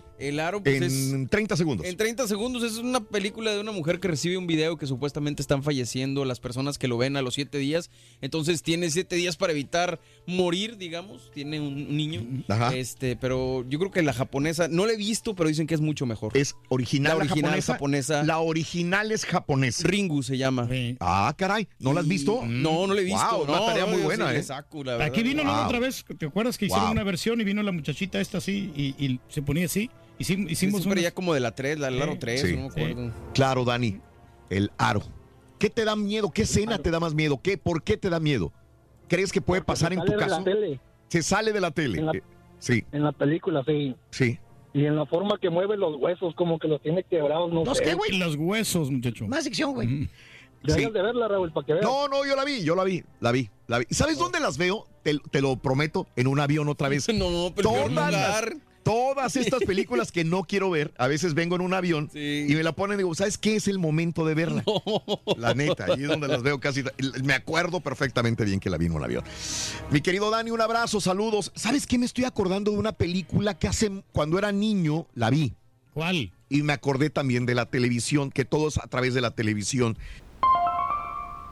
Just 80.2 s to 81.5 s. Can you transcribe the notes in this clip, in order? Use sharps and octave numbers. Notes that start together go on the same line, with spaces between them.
C6
F5
E6
C#6
D6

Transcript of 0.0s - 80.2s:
El aro pues, en es- 30 segundos. En 30 segundos es una película de una mujer que recibe un video que supuestamente están falleciendo las personas que lo ven a los siete días. Entonces tiene siete días para evitar morir, digamos. Tiene un, un niño. Ajá. Este, pero yo creo que la japonesa, no la he visto, pero dicen que es mucho mejor. Es original, la original japonesa. japonesa. La original es japonesa. Ringu se llama. Ah, caray, ¿no la has visto? No, no la he visto. Wow, una No, tarea muy buena, sí ¿eh? saco, la verdad. Aquí vino ¿no? Wow. otra vez, ¿te acuerdas que hicieron Wow. una versión y vino la muchachita esta así y, y se ponía así? Hicimos, hicimos sí, pero ya como de la 3, la del aro 3, Sí. no me acuerdo. Claro, Dani. El aro. ¿Qué te da miedo? ¿Qué escena te da más miedo? ¿Qué, ¿Por qué te da miedo? ¿Crees que puede pasar se en sale tu de la caso? tele. Se sale de la tele. En la- Eh, Sí, En la película, sí. sí. Y en la forma que mueve los huesos, como que los tiene quebrados, no ¿Los sé. qué, güey? Los huesos, muchacho. Más sección, güey. Deberías Sí. de verla, Raúl, para que veas. No, no, yo la vi, yo la vi, la vi, la vi. ¿Y ¿Sabes dónde las veo? Te, te lo prometo, en un avión otra vez. No, pero peor todas, las- todas estas películas que no quiero ver, a veces vengo en un avión y me la ponen y digo, ¿sabes qué es el momento de verla? La neta, ahí es donde las veo casi. Me acuerdo perfectamente bien que la vi en un avión. Mi querido Dani, un abrazo, saludos. ¿Sabes qué? Me estoy acordando de una película que hace, cuando era niño, la vi. ¿Cuál? Y me acordé también de la televisión, que todo es a través de la televisión.